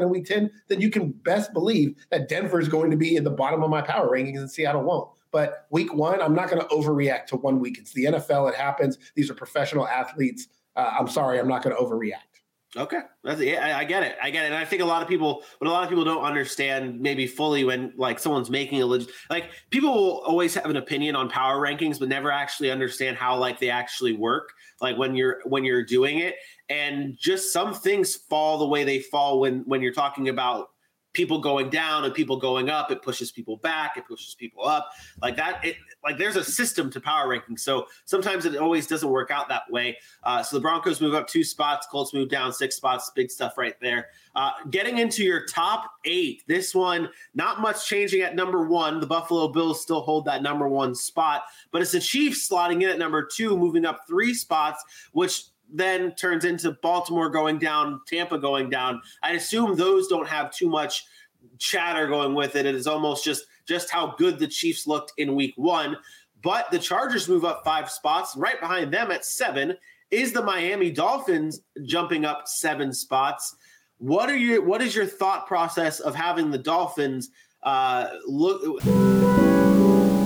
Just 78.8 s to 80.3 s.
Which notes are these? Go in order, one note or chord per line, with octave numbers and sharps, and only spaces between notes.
C3 F3 G3 A4 B4
G3 B4
A3 B3 C#4 E4 G4 C#5
G3
G#3 D4 G#4